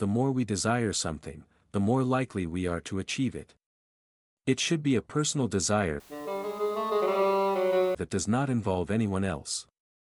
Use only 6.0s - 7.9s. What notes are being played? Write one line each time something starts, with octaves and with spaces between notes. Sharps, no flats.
D3
G3
G#3
G#3
A3
G#3
F#3
G3
F#3
F#3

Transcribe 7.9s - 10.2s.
that does not involve anyone else.